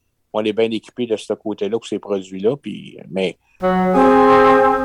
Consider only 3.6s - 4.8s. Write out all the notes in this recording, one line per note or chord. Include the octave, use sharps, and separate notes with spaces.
F#3
C4 G#4